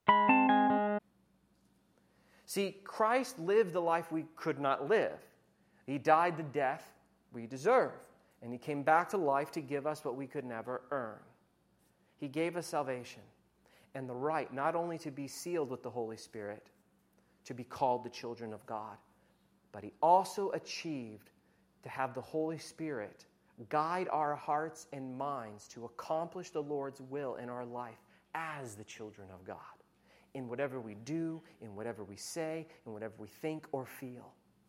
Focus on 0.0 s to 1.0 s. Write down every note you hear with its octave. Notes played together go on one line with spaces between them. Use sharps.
G#3 B5
C4 A5
G#3 G#5
G#3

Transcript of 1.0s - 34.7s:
See, Christ lived the life we could not live. He died the death we deserve and He came back to life to give us what we could never earn. He gave us salvation and the right not only to be sealed with the Holy Spirit, to be called the children of God. But he also achieved to have the Holy Spirit guide our hearts and minds to accomplish the Lord's will in our life as the children of God, in whatever we do, in whatever we say, in whatever we think or feel.